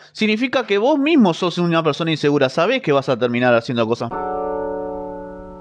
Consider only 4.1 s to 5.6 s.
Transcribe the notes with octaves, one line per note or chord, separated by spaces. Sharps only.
F#3 D4 A4 D6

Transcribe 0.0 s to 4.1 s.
significa que vos mismo sos una persona insegura, sabés que vas a terminar haciendo cosas